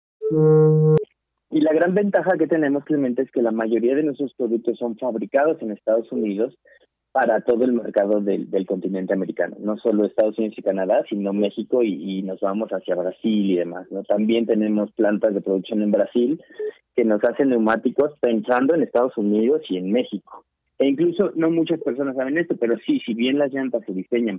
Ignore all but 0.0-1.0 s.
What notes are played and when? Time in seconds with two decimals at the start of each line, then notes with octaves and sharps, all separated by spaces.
0.22 A4
0.32 D#3 A#4
0.80 A#4